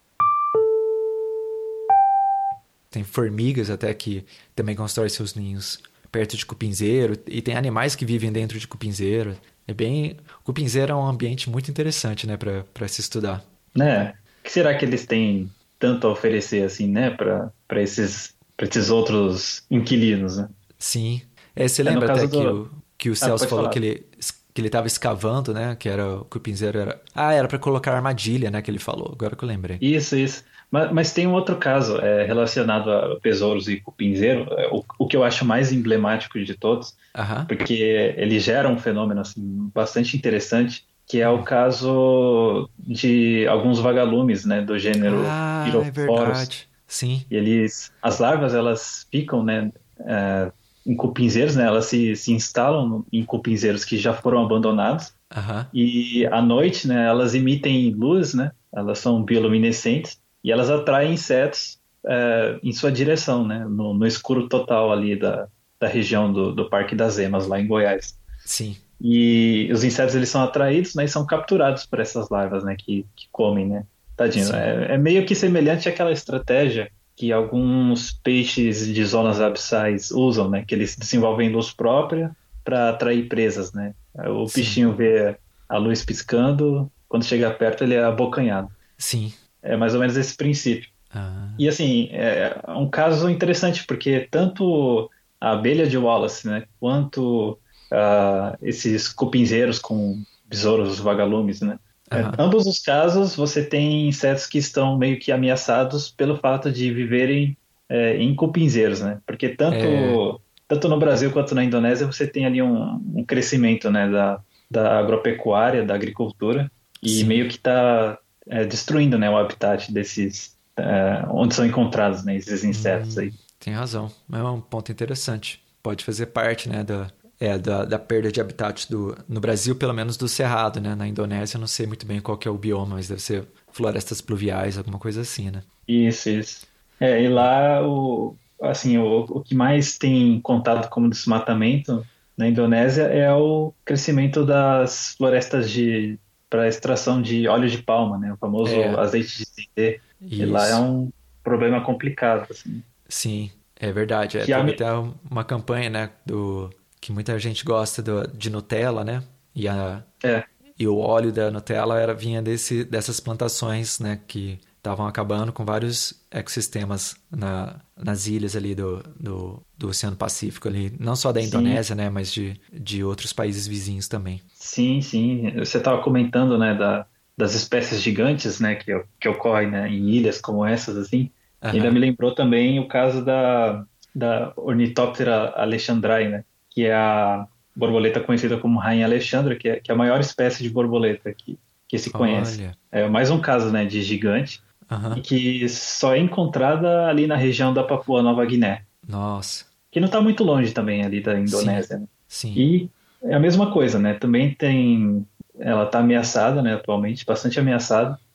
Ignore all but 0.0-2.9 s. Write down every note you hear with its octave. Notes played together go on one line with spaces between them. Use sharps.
D6
A4
G5